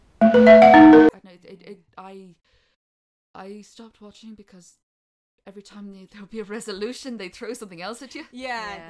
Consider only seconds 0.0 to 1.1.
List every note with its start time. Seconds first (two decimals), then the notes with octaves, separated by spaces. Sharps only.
0.21 A3
0.34 B4
0.47 E5
0.62 F#5
0.74 D#4
0.93 A#4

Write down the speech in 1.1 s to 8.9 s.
I know it. it, it I I stopped watching because every time they, there would be a resolution, they'd throw something else at you, Yeah,